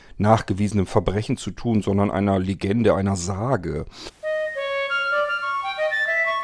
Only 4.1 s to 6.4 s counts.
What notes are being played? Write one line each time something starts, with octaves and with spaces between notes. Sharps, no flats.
D#5
C#5
F6
D5
F6
C#6
G5
D#5
A6
E5
C#6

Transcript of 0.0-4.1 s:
nachgewiesenen Verbrechen zu tun, sondern einer Legende, einer Sage.